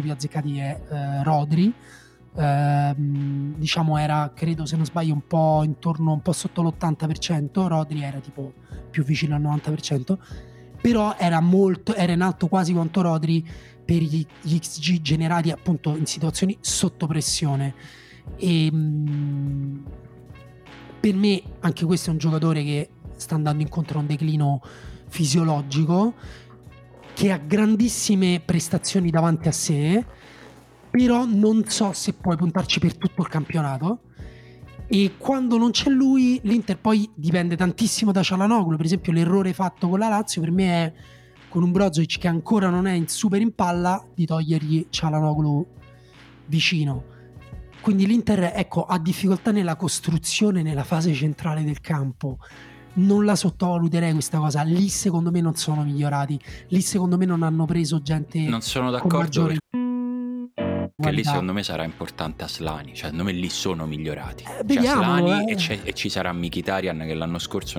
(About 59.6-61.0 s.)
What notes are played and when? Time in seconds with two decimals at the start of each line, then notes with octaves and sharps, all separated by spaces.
59.74 B3
60.58 F#2 C#3 G3 A#3 E4 D5